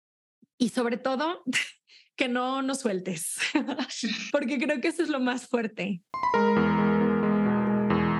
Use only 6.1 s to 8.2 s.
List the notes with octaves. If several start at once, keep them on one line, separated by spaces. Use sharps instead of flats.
C6
B5
G#3 A#4 A#5
E2
G#3
E2
G#3
B2
G#3
E2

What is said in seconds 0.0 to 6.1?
Y sobre todo, que no nos sueltes, porque creo que eso es lo más fuerte.